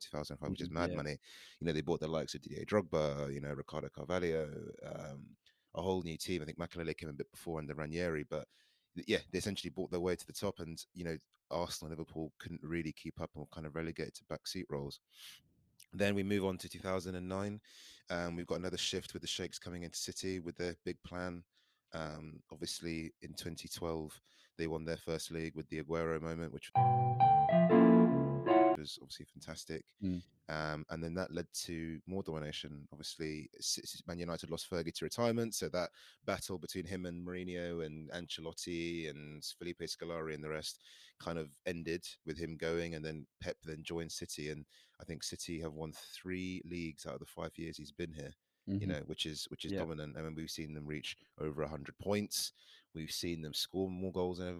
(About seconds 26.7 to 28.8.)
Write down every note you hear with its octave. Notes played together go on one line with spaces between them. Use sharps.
G#2 B2 G5
D2 F3 G5
F3 F#3 E5
F3 A#3 C#4 E4 F4 A4
C#2
E4 F4 C#5 D#5 E5 F#5